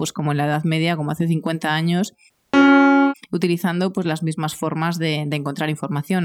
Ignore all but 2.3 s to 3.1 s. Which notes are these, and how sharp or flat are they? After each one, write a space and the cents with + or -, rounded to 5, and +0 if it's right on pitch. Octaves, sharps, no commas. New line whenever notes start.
C#4 +0 F#4 -40